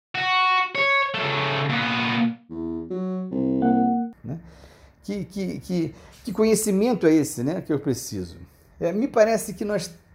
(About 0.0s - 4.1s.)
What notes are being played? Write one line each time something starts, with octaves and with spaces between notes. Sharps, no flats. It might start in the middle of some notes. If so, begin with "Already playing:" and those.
F#4
C#5
C#3 A3
A#2 B3
E2
F#3
C2
A#3 F#5